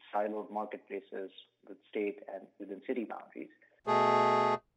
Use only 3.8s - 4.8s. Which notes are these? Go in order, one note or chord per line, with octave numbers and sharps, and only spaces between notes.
B2 A3 G#4